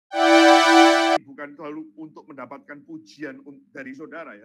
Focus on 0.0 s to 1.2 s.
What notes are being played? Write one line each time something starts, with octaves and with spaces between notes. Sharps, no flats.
E4 D5 F#5 G5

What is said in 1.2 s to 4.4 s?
bukan selalu untuk mendapatkan pujian dari saudara ya,